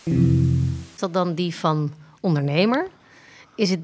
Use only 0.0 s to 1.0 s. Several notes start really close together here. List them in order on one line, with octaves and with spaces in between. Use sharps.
E3 C3 F2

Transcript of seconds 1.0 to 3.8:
dat dan die van ondernemer? Is het